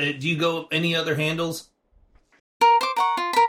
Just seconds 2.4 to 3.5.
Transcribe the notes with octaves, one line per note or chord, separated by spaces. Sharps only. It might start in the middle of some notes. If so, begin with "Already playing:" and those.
A#4
C5 D6
A#4 F#5 C#6
F4
A#4 B5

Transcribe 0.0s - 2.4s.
Uh, do you go any other handles